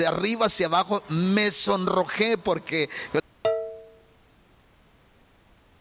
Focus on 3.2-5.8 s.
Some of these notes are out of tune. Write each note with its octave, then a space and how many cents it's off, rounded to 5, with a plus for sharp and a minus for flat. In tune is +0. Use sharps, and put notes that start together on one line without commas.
A4 +40 E5 -25